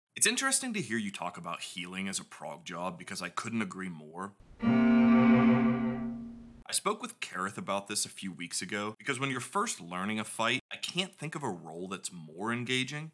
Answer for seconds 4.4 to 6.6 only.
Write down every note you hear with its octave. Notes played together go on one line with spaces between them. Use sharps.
C3 A#3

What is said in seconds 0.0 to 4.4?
It's interesting to hear you talk about healing as a prog job because I couldn't agree more.